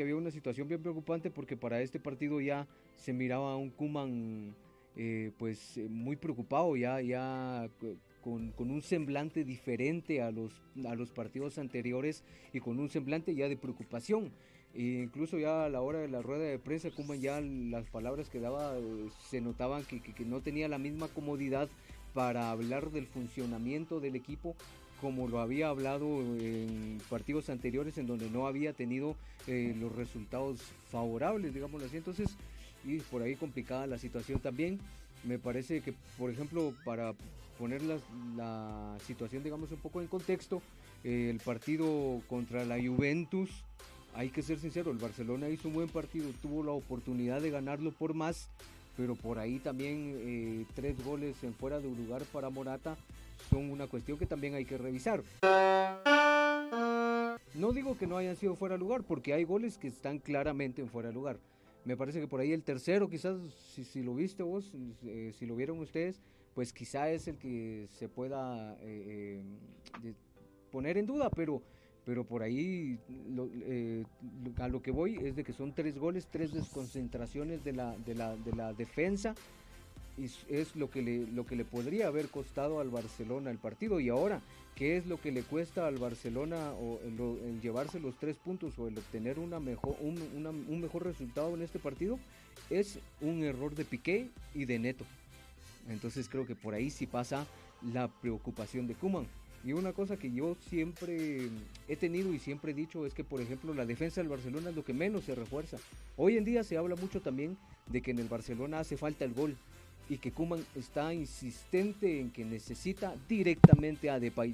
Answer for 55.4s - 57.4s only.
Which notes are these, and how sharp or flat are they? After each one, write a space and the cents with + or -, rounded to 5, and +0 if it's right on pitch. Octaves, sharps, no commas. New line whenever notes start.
G3 -45
D4 +5
A#3 +10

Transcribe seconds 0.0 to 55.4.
había una situación bien preocupante porque para este partido ya se miraba a un Kuman pues muy preocupado, ya, ya con, un semblante diferente a los, a los partidos anteriores y con un semblante ya de preocupación. E incluso ya a la hora de la rueda de prensa, como ya las palabras que daba eh, se notaban que, no tenía la misma comodidad para hablar del funcionamiento del equipo como lo había hablado en partidos anteriores en donde no había tenido eh, los resultados favorables, digámoslo así. Entonces, y por ahí complicada la situación también. Me parece que, por ejemplo, para poner la, situación, digamos, un poco en contexto, eh, el partido contra la Juventus, hay que ser sincero, el Barcelona hizo un buen partido, tuvo la oportunidad de ganarlo por más, pero por ahí también eh, tres goles en fuera de lugar para Morata son una cuestión que también hay que revisar.